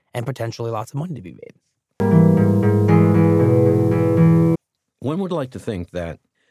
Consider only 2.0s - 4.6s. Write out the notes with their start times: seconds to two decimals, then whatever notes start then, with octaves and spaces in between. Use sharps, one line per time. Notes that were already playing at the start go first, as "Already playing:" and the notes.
Already playing: G#2 G3 A#3
2.11 E3
2.37 G#2
2.63 G#2
2.88 E2 G#3
3.14 E2
3.39 B2
3.66 B2
3.91 E2
4.17 E2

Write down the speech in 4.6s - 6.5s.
One would like to think that